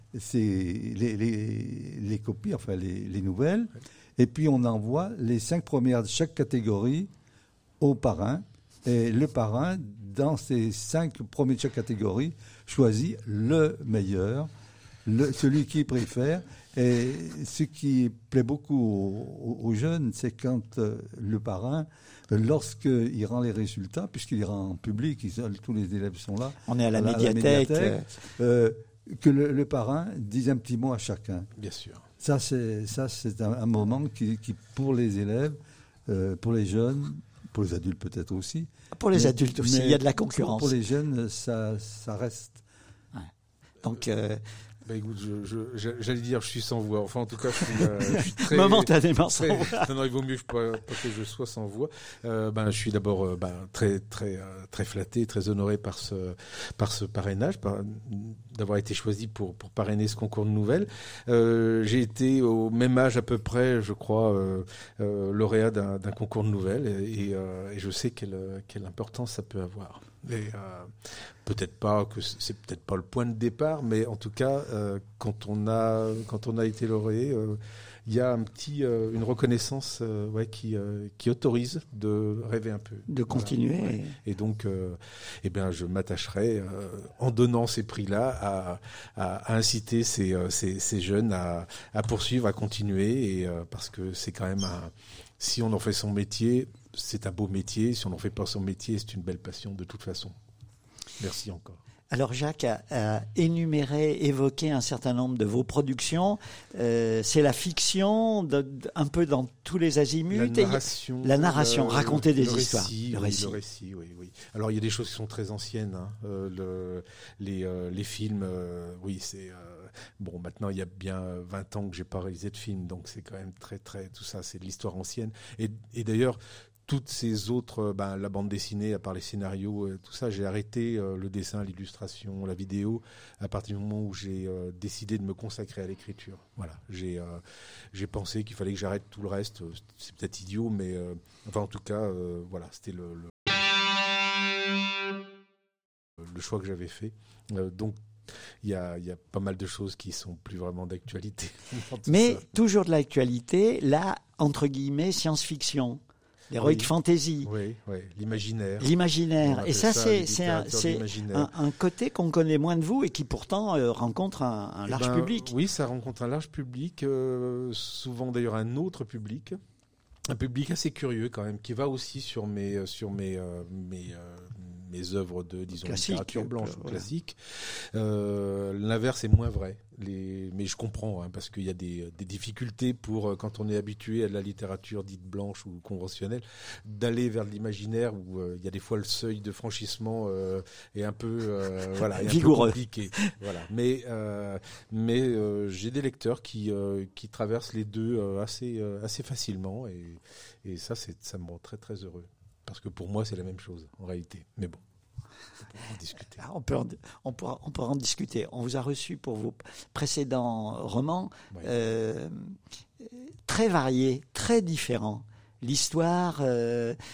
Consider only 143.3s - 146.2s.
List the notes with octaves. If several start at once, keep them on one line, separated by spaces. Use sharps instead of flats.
G4 D5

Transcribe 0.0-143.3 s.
les, copies, enfin les, nouvelles, et puis on envoie les cinq premières de chaque catégorie au parrain. Et le parrain, dans ces cinq premiers de chaque catégorie, choisit le meilleur, le, celui qu'il préfère. Et ce qui plaît beaucoup aux, aux jeunes, c'est quand euh, le parrain, lorsqu'il rend les résultats, puisqu'il rend en public, il, tous les élèves sont là. On est à la, à médiathèque. La médiathèque euh, que le, le, parrain dise un petit mot à chacun. Bien sûr. Ça, c'est ça, c'est un, un, moment qui, qui, pour les élèves, euh, pour les jeunes, pour les adultes peut-être aussi. Pour les mais, adultes aussi, il y a de la concurrence. Pour les jeunes, ça, ça reste. Ouais. Donc. Euh, bah écoute, j'allais je, je, dire je suis sans voix. Enfin, en tout cas, je suis, euh, je suis très. Momentanément sans voix. Non, non, il vaut mieux pas, pas que je sois sans voix. Euh, ben, je suis d'abord euh, ben, très, très, très flatté, très honoré par ce, par ce parrainage, par, d'avoir été choisi pour, pour parrainer ce concours de nouvelles. Euh, J'ai été au même âge à peu près, je crois, lauréat d'un concours de nouvelles et, et, et je sais quelle, quelle importance ça peut avoir. Et peut-être pas que c'est peut-être pas le point de départ, mais en tout cas, quand on a quand on a été lauréé il y a un petit, euh, une reconnaissance euh, ouais, qui, euh, qui autorise de rêver un peu. De continuer. Et donc, eh bien, je m'attacherai, en donnant ces prix-là, à, à, inciter ces, ces, ces, jeunes à, à poursuivre, à continuer, et, parce que c'est quand même un, si on en fait son métier, c'est un beau métier. Si on n'en fait pas son métier, c'est une belle passion de toute façon. Merci encore. Alors Jacques a, énuméré, évoqué un certain nombre de vos productions. Euh, c'est la fiction, un peu dans tous les azimuts. La narration. La narration, raconter des histoires. le, récit. le récit. oui, oui. Alors il y a des choses qui sont très anciennes. Hein. Euh, le, les, euh, les, films, oui, c'est bon. Maintenant, il y a bien 20 ans que j'ai pas réalisé de film, donc c'est quand même très, très tout ça. C'est de l'histoire ancienne. Et, et d'ailleurs, toutes ces autres, euh, ben, la bande dessinée, à part les scénarios, euh, tout ça, j'ai arrêté euh, le dessin, l'illustration, la vidéo, à partir du moment où j'ai décidé de me consacrer à l'écriture. Voilà, j'ai j'ai pensé qu'il fallait que j'arrête tout le reste. C'est peut-être idiot, mais enfin en tout cas, voilà, c'était le,